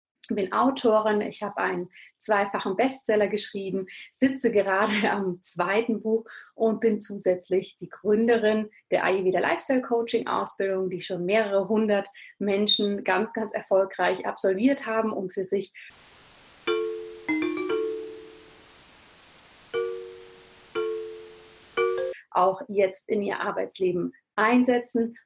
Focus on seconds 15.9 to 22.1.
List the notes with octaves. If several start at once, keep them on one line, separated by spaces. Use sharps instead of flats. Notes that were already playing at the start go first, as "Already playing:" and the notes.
F4 A4
D#4
F4
F#4
F4 A4
F#4 A#4
F4 A4
F#4 A#4
C5